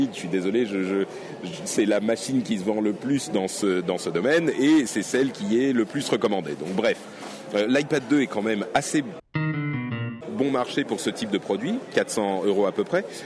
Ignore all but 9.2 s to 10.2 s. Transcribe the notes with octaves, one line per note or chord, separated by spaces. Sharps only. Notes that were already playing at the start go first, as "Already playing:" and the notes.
D#3
D3
B2
A#2